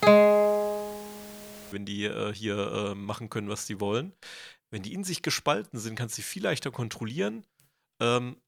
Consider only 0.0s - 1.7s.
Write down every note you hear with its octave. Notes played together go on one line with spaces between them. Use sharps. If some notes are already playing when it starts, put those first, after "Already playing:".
G#3 G#4